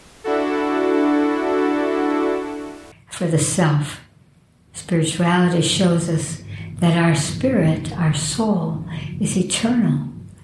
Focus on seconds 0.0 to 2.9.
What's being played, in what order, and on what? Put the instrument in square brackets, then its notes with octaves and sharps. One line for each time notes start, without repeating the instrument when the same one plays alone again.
[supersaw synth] D4 E4 F#4 A4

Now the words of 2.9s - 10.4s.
for the self. Spirituality shows us that our spirit, our soul, is eternal.